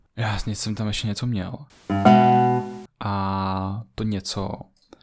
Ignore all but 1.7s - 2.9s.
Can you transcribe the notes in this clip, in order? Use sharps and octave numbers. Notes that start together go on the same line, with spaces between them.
G2
B2 G#3 F#5